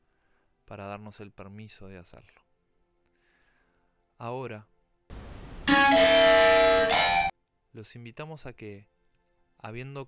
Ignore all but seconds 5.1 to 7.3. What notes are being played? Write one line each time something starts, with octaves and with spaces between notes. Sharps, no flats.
C#4
A#4 E5
F5 G5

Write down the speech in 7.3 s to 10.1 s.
los invitamos a que, habiendo